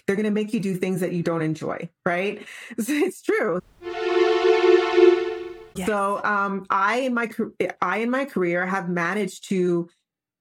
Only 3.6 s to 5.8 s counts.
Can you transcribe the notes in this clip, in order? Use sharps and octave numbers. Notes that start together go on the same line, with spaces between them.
F4 F#4 A4